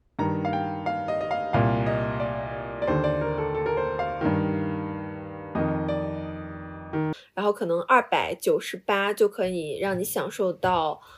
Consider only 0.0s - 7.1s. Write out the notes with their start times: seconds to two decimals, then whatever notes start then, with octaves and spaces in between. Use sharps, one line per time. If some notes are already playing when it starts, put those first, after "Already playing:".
0.19 G2 D#3 A#5
0.45 F5
0.53 G5
0.86 F5
1.08 D#5
1.21 D#5
1.31 F5
1.53 C2 A#2 F5
1.86 D#5
2.20 D5
2.82 D5
2.87 D#2 D3 C5
3.04 D5
3.21 A#4
3.38 A4
3.54 A4
3.66 A#4
3.77 C5
3.99 F5
4.21 G2 D#3
5.55 F2 D#3 D#5
5.88 D5
6.93 D#3